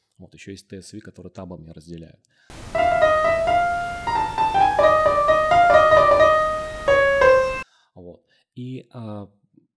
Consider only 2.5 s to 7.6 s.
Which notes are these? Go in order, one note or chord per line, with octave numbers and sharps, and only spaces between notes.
E5
F5
E5
D#5
E5
F5
A#5
A5
A5
G5
G#5
D5
D#5
D5
D#5
F5
D5
D#5
D#5
D5
D5
D#5
C#5
C5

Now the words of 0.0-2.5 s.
Вот еще есть TSV, который табами разделяют.